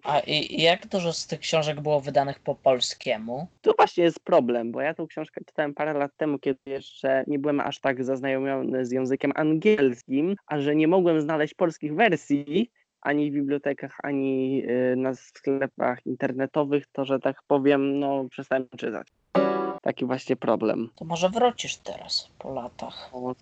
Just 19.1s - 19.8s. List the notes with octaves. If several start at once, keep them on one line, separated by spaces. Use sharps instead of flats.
E3 G3 C#4 F#4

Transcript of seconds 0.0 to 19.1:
A i i jak dużo z tych książek było wydanych po polskiemu? To właśnie jest problem, bo ja tą książkę czytałem parę lat temu, kiedy jeszcze nie byłem aż tak zaznajomiony z językiem angielskim, a że nie mogłem znaleźć polskich wersji ani w bibliotekach, ani y, na sklepach internetowych, to że tak powiem, no przestałem czytać.